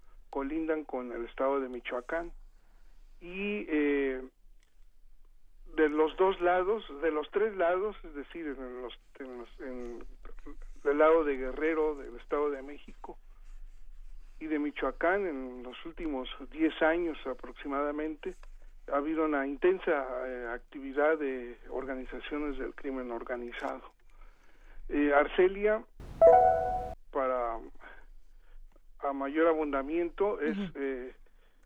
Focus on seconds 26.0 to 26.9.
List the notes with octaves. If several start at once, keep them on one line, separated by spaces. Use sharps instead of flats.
E5
B4
F#5